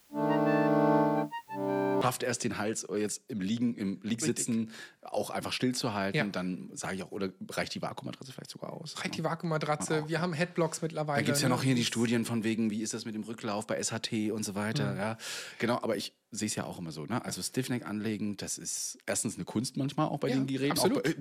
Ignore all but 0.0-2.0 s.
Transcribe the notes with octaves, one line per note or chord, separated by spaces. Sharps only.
D#3 A3 D4
A#5
A5
G5
A#5
C3 G3 D4 A5
G5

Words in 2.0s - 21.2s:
schafft erst den Hals jetzt im Liegen, im Liegsitzen auch einfach stillzuhalten, Ja. dann sage ich auch, oder reicht die Vakuummatratze vielleicht sogar aus? Reicht die Vakuummatratze, wir haben Headblocks mittlerweile. Da gibt's ja ne? noch hier die Studien von wegen, wie ist das mit dem Rücklauf bei SHT und so weiter. Mhm. Ja, genau, aber ich sehe es ja auch immer so. Ne? Also Stiffneck anlegen, das ist erstens eine Kunst manchmal auch bei Ja, den Geräten, bei,